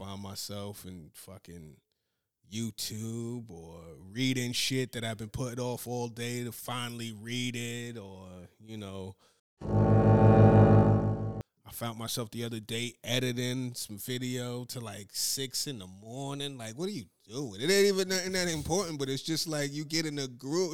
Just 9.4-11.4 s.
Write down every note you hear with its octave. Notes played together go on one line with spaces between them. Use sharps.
G#1 A2